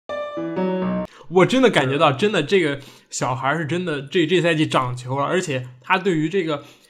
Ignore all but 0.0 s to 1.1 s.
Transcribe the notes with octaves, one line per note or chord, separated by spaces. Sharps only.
D5
E3
F#3
B1